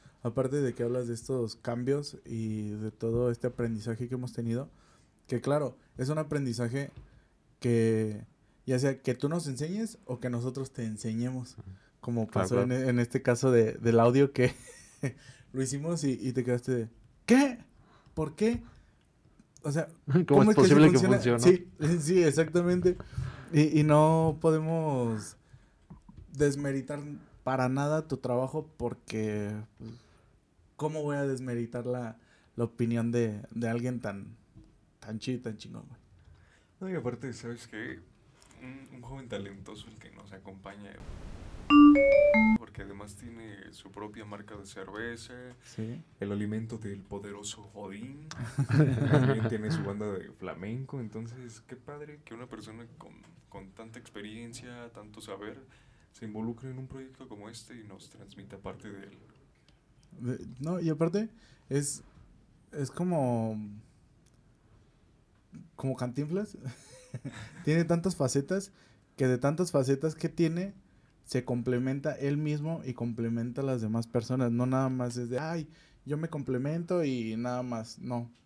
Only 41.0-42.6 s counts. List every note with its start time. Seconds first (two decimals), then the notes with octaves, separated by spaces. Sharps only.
41.70 D4
41.95 C#5
42.12 D5
42.34 A3